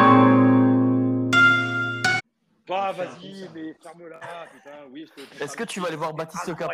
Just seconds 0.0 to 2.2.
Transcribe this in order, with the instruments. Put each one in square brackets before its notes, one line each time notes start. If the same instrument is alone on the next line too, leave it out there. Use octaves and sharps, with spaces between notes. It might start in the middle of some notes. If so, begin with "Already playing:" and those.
Already playing: [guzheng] A#2 G#3 C4 D#4 C#5
F5
F#5